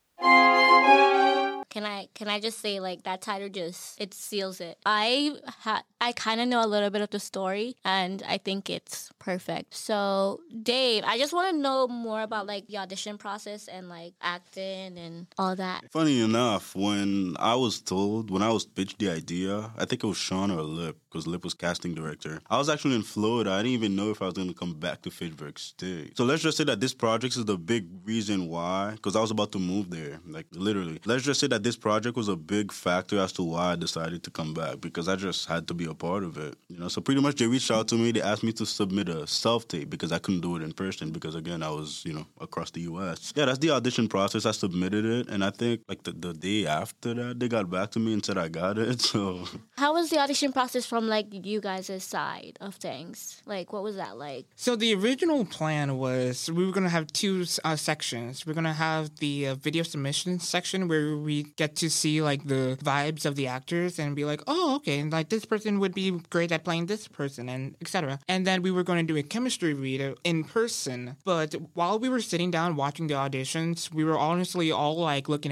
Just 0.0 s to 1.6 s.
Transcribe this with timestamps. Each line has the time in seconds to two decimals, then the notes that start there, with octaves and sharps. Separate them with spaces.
0.21 C4 F4 G#4 C6
0.53 C6
0.83 C#4 G4 G#5
1.14 G5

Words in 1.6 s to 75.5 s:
Can I can I just say like that title just it seals it. I ha- I kind of know a little bit of the story and I think it's perfect. So, Dave, I just want to know more about like the audition process and like acting and all that. Funny enough, when I was told, when I was pitched the idea, I think it was Sean or Lip, because Lip was casting director. I was actually in Florida. I didn't even know if I was going to come back to Fitchburg State. So let's just say that this project is the big reason why, because I was about to move there, like literally. Let's just say that this project was a big factor as to why I decided to come back, because I just had to be a part of it. You know, so pretty much they reached out to me. They asked me to submit a self tape because I couldn't do it in person because again I was you know across the U.S. Yeah, that's the audition process. I submitted it, and I think like the, the day after that they got back to me and said I got it. So How was the audition process from like you guys' side of things? Like what was that like? So the original plan was we were to have two uh, sections. We're to have the uh, video submission section where we get to see like the vibes of the actors and be like, oh, okay, like this person would be great at playing this person and etc. And then we were going to do a chemistry read in person. But while we were sitting down watching the auditions, we were honestly all like looking